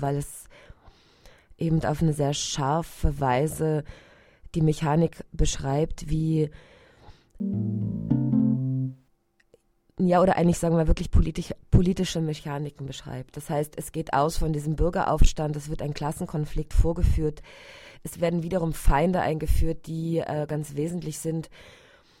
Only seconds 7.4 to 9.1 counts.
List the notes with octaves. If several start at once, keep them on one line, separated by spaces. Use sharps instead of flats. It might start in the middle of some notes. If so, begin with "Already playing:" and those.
Already playing: G3 A#3
A2
A1
C3 A#3 D4
A3 C4
C3